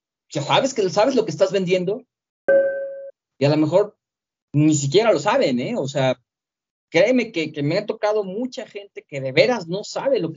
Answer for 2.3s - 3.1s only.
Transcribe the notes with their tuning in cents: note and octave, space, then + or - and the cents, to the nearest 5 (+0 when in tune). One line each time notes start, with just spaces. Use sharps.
C#5 -15